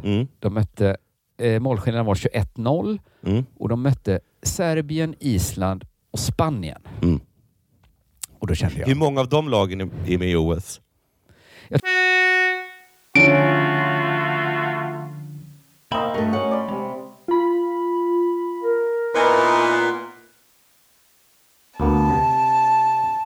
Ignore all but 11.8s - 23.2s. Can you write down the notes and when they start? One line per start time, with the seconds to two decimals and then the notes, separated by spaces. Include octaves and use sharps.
11.85 F#4
13.15 D3 F3 A3 C#4 F4 F#4 D7
15.92 B2 A#3 C4 D#4 E5 B5
16.14 G2 A3 F#4 A#4 C#6
16.33 C#4 F#5
16.51 D5 B5 C6
16.69 C3 G#3
17.28 F4 B5
18.63 A#4
19.14 A#2 B3 D#4 E4 B4 G#5 A#5
21.80 D2 A#3 B3 A5
22.10 C3